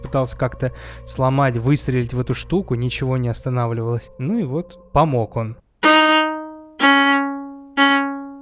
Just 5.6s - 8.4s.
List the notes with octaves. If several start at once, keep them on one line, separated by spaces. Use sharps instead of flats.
D#4
C#4
C#4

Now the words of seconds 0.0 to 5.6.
Пытался как-то сломать, выстрелить в эту штуку, ничего не останавливалось. Ну и вот помог он.